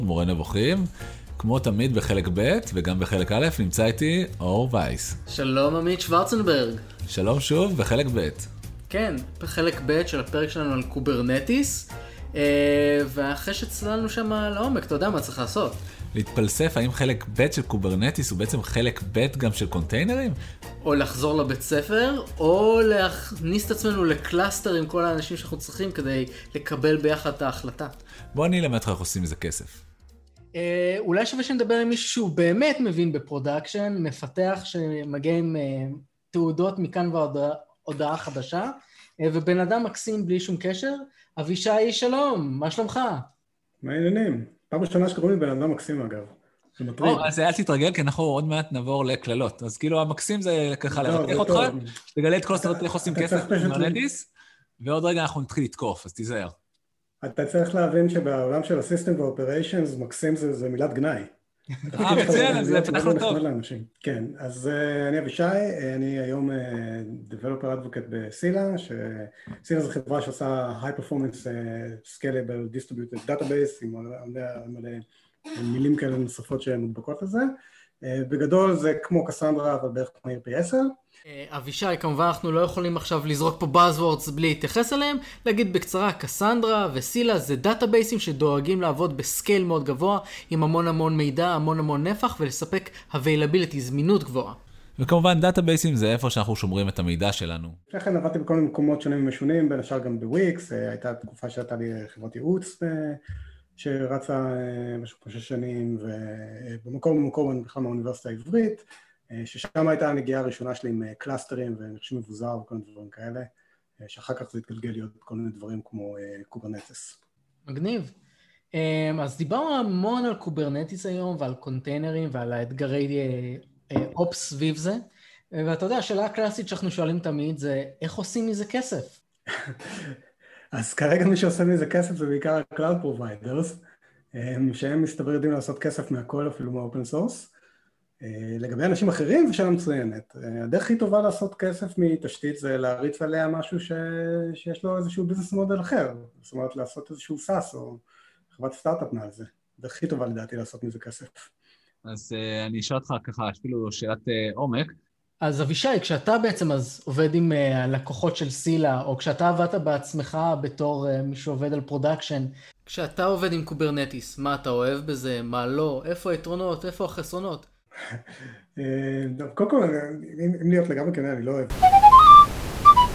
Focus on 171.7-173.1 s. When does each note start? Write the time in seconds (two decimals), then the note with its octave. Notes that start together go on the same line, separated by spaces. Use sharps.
171.82 F#5
171.92 G5
172.02 G#5
172.11 C6
172.19 D#6
172.26 D6
172.85 D6
172.96 B5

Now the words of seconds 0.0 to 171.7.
מורה נבוכים. כמו תמיד בחלק ב' וגם בחלק א', נמצא איתי אור וייס. שלום עמית שוורצנברג. שלום שוב בחלק ב'. כן, בחלק ב' של הפרק שלנו על Kubernetes, אה, ואחרי שצללנו שם לעומק, אתה יודע מה צריך לעשות. להתפלסף האם חלק ב' של Kubernetes הוא בעצם חלק ב' גם של קונטיינרים? או לחזור לבית ספר, או להכניס את עצמנו ל cluster עם כל האנשים שאנחנו צריכים כדי לקבל ביחד את ההחלטה. בוא אני אלמד אותך איך עושים מזה כסף. אה, אולי שווה שנדבר עם מישהו שהוא באמת מבין ב production, מפתח שמגיע עם אה, תעודות מכאן ועד הודעה חדשה, אה, ובן אדם מקסים בלי שום קשר. אבישי, שלום, מה שלומך? מה העניינים? פעם ראשונה שקוראים לי בן אדם מקסים אגב. זה מטריד. אז אל תתרגל, כי אנחנו עוד מעט נעבור לקללות. אז כאילו המקסים זה ככה לרתח אותך, תגלה את כל הסרטות איך עושים כסף במרנדיס, ועוד רגע אנחנו נתחיל לתקוף, אז תיזהר. אתה צריך להבין שבעולם של הסיסטם ואופריישנס, מקסים זה מילת גנאי. אה, מצוין, זה פתח לו טוב. כן, אז uh, אני אבישי, אני היום uh, Developer Advocate ב Scylla, ש Scylla זו חברה שעושה High Performance uh, Scalable Distributed Database עם מלא מילים כאלה נוספות שמודבקות לזה. Uh, בגדול זה כמו קסנדרה, אבל בערך כמו מהיר פי 10. אבישי, כמובן אנחנו לא יכולים עכשיו לזרוק פה Buzzwords בלי להתייחס אליהם, להגיד בקצרה, Cassandra ו Scylla זה דאטאבייסים שדואגים לעבוד ב scale מאוד גבוה, עם המון המון מידע, המון המון נפח, ולספק availability, זמינות גבוהה. וכמובן דאטאבייסים זה איפה שאנחנו שומרים את המידע שלנו. לפני כן עבדתי בכל מיני מקומות שונים ומשונים, בין השאר גם בוויקס, אה, הייתה תקופה שהייתה לי חברת ייעוץ אה, שרצה אה, משהו כמו שש שנים, ובמקור במקור אני בכלל מהאוניברסיטה העברית. אה, ששם הייתה הנגיעה הראשונה שלי עם אה, קלאסטרים וחישוב מבוזר וכל מיני דברים כאלה, אה, שאחר כך זה התגלגל להיות כל מיני דברים כמו Kubernetes. מגניב. אז דיברנו המון על Kubernetes היום ועל קונטיינרים ועל האתגרי ops סביב זה, ואתה יודע, השאלה הקלאסית שאנחנו שואלים תמיד זה, איך עושים מזה כסף? אז כרגע מי שעושה מזה כסף זה בעיקר ה-Cloud Providers, שהם מסתבר יודעים לעשות כסף מהכל, אפילו מה open source. אה, לגבי אנשים אחרים זו שאלה מצוינת. אה, הדרך הכי טובה לעשות כסף מתשתית זה להריץ עליה משהו ש... שיש לו איזשהו business model אחר. זאת אומרת לעשות איזשהו SaaS או חברת סטארט-אפ מעל זה. הדרך הכי טובה לדעתי לעשות מזה כסף. אז uh, אני אשאל אותך ככה אפילו שאלת עומק. אז אבישי, כשאתה בעצם אז עובד עם uh, לקוחות של Scylla, או כשאתה עבדת בעצמך בתור uh, מי שעובד על production, כשאתה עובד עם Kubernetes, מה אתה אוהב בזה, מה לא, איפה היתרונות, איפה החסרונות? אה, קודם כל, אם להיות לגמרי כנה, אני לא אוהב